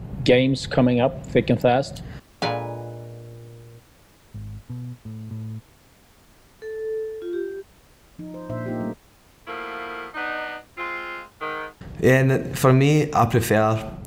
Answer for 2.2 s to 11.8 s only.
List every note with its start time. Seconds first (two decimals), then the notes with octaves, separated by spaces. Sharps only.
2.42 A#2 D3 G#3 F4 B4 G#5
4.34 G#1
4.70 B2
5.05 A2
5.31 A2
6.62 A4
7.22 F4
7.33 G4
8.19 F3 D#4
8.34 C5
8.49 A#2 D4 C5 E5
8.66 A#3 D4 D#4 F4 G4
8.80 G3 A3 A#3 C#4
9.47 B2 F3 A3 A#3 E4
10.14 B3 D4 D#4
10.78 G#3 C4 F4
11.41 G#2 D#3